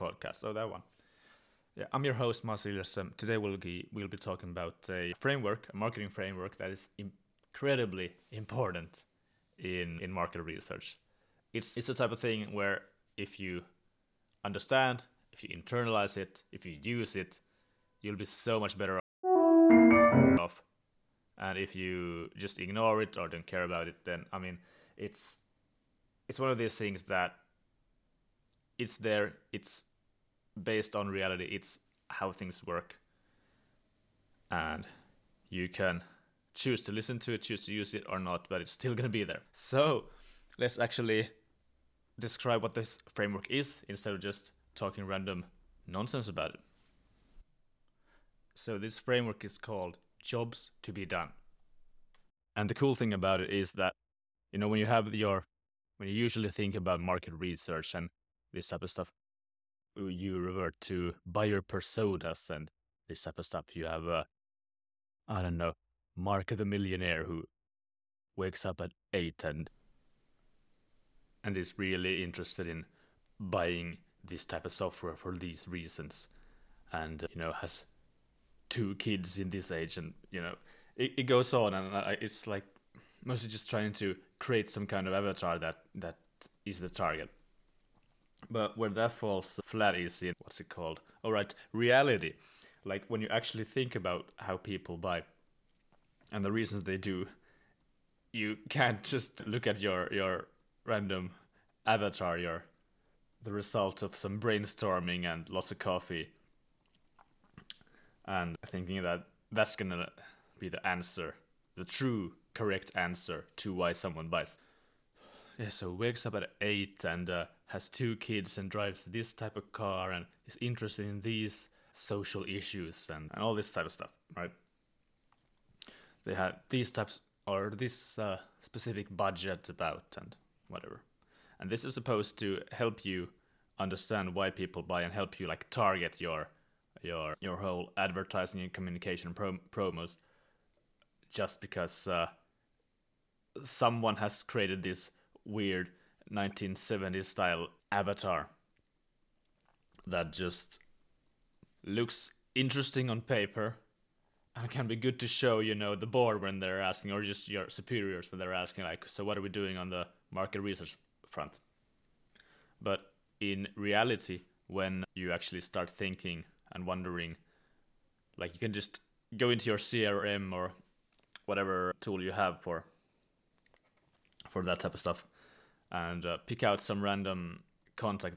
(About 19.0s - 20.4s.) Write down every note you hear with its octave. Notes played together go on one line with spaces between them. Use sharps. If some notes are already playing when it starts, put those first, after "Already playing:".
F#4
E4
A#3 C7
D5 C#7
F#1 C3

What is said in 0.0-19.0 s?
podcast. Oh, that one. Yeah, I'm your host, Mars Today we'll be, we'll be talking about a framework, a marketing framework that is incredibly important in, in market research. It's, it's the type of thing where if you understand, if you internalize it, if you use it, you'll be so much better